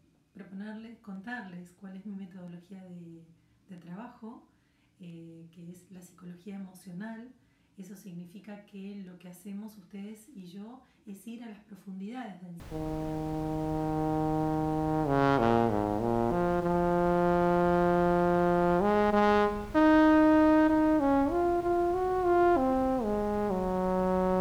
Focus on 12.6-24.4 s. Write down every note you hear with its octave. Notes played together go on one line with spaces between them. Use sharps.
D#3
C#3
A#2
G#2
A#2
F3
F3
G#3
G#3
D#4
D#4
C#4
F4
F4
F#4
F4
C4
G#3
F#3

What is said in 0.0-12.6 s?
proponerles, contarles cuál es mi metodología de, trabajo, eh, que es la psicología emocional eso significa que lo que hacemos ustedes y yo es ir a las profundidades del